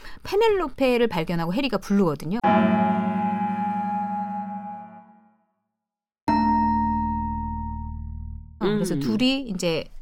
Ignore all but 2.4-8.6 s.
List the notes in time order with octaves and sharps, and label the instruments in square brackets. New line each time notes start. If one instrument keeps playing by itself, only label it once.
[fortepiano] F#2 A2 [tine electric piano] G3 [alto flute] G#5
[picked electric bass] D#1 A3 D4 [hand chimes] A#5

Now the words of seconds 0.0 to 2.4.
페넬로페를 발견하고 해리가 부르거든요.